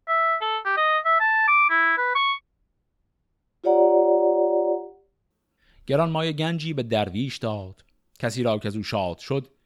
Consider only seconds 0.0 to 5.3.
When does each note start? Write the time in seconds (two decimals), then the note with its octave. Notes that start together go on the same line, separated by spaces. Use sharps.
0.08 E5
0.41 A4
0.65 G4
0.77 D#5
1.05 E5
1.20 A5
1.48 D6
1.70 E4
1.97 B4
2.15 C#6
3.64 F4 G4 C#5 D5 F#5 A#5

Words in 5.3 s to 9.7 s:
گران مای گنجی به درویش داد. کسی را که از او شاد شد